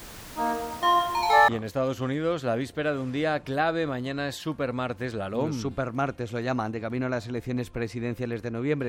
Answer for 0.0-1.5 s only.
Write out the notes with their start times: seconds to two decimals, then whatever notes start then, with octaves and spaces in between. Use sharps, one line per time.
0.36 A#3 D#4
0.82 F4 F5
1.15 A#5
1.23 A5
1.30 A4 D5 G#5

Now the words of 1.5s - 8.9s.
Y en Estados Unidos, la víspera de un día clave, mañana es super martes, la LOM. Super martes lo llaman, de camino a las elecciones presidenciales de noviembre.